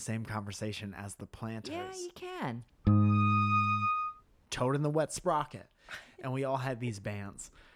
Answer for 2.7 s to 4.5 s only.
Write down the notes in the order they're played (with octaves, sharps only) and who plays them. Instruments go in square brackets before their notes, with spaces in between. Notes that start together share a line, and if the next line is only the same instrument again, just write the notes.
[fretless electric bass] G#2 [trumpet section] D#6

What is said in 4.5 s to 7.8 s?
Toad in the Wet Sprocket, and we all had these bands,